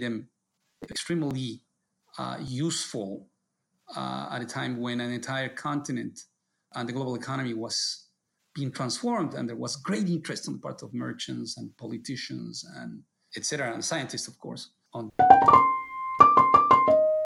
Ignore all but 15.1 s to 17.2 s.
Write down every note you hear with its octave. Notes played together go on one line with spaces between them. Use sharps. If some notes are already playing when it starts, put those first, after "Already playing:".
F#5
G5
A#5
D6
C6
D6
C6
D6
C6
D#5